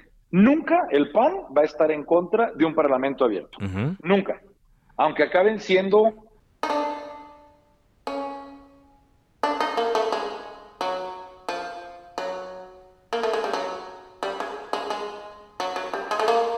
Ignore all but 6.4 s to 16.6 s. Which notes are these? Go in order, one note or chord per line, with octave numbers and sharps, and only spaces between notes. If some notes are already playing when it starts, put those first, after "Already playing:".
D#4
D4
C#4
D4
D#4
A#3
A3
G#3
F#3
F3
F#3
A#3
A3
G#3
G3
F#3
G3
G#3
G#3
G#3
F#3
F#3
G3
G#3
A3
A#3